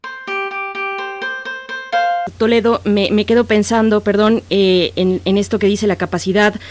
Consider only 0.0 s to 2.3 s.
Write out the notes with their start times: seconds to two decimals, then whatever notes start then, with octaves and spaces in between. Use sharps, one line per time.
0.04 C5
0.27 G4
0.51 G4
0.75 G4
0.98 C5
1.22 C5
1.45 C5
1.69 C5
1.92 C5 F5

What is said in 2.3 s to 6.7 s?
Toledo, me, me quedo pensando, perdón, eh, en, esto que dice la capacidad